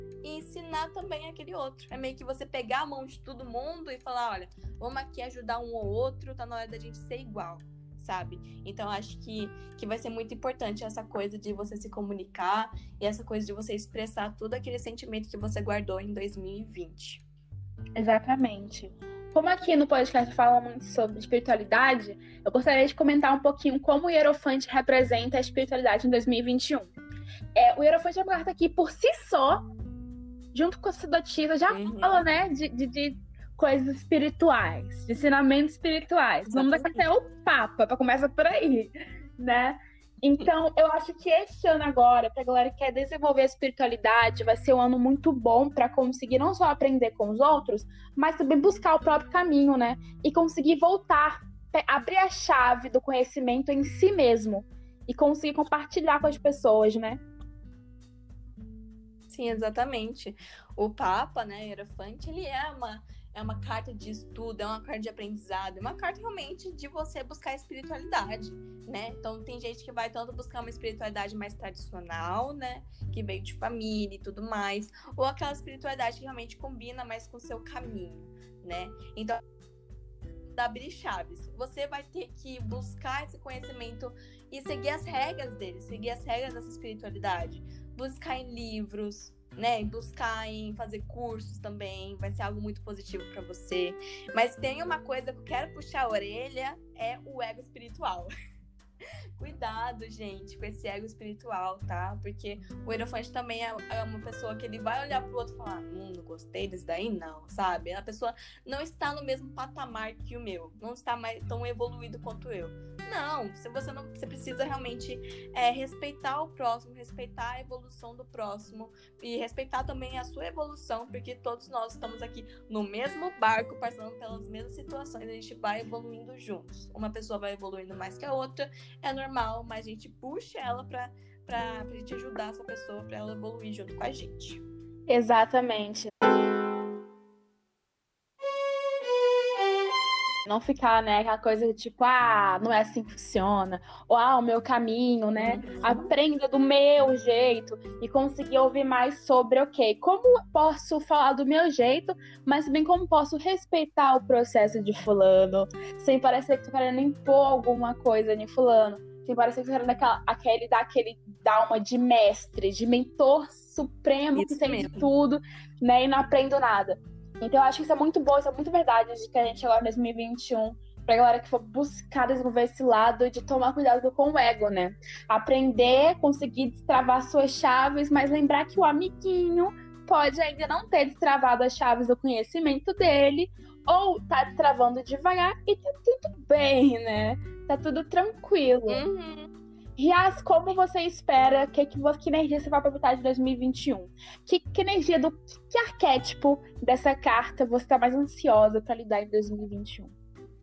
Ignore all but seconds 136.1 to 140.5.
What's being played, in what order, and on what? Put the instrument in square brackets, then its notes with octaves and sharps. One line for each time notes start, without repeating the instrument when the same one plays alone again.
[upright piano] G#3 F#4 [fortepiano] C4 A4 B4
[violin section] C#5
B4
G4
C6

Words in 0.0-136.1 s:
e ensinar também aquele outro. É meio que você pegar a mão de todo mundo e falar, olha, vamos aqui ajudar um ou outro, tá na hora da gente ser igual, sabe? Então acho que, que vai ser muito importante essa coisa de você se comunicar e essa coisa de você expressar todo aquele sentimento que você guardou em 2020. Exatamente. Como aqui no podcast fala muito sobre espiritualidade, eu gostaria de comentar um pouquinho como o Hierofante representa a espiritualidade em 2021. É, o Hierofante é uma carta que, por si só, junto com a sacerdotisa, já uhum. fala, né, de, de, de, coisas espirituais, de ensinamentos espirituais. Vamos dar até o Papa, para começar por aí, né? Então, eu acho que esse ano agora, pra galera que quer desenvolver a espiritualidade, vai ser um ano muito bom para conseguir não só aprender com os outros, mas também buscar o próprio caminho, né? E conseguir voltar, abrir a chave do conhecimento em si mesmo e conseguir compartilhar com as pessoas, né? Sim, exatamente. O Papa, né, Hierofante, ele é uma, é uma carta de estudo, é uma carta de aprendizado, é uma carta realmente de você buscar espiritualidade, né? Então tem gente que vai tanto buscar uma espiritualidade mais tradicional, né, que veio de família e tudo mais, ou aquela espiritualidade que realmente combina mais com o seu caminho, né? Então da abrir chaves. Você vai ter que buscar esse conhecimento e seguir as regras dele, seguir as regras dessa espiritualidade. Buscar em livros, né? Buscar em fazer cursos também, vai ser algo muito positivo para você. Mas tem uma coisa que eu quero puxar a orelha, é o ego espiritual. Cuidado, gente, com esse ego espiritual, tá? Porque o elefante também é, é uma pessoa que ele vai olhar pro outro e falar: hum, não gostei desse daí, não, sabe? A pessoa não está no mesmo patamar que o meu, não está mais tão evoluído quanto eu. Não, se você não, você precisa realmente é, respeitar o próximo, respeitar a evolução do próximo e respeitar também a sua evolução, porque todos nós estamos aqui no mesmo barco, passando pelas mesmas situações, a gente vai evoluindo juntos. Uma pessoa vai evoluindo mais que a outra, é normal, mas a gente puxa ela para pra, pra gente ajudar essa pessoa para ela evoluir junto com a gente. Exatamente,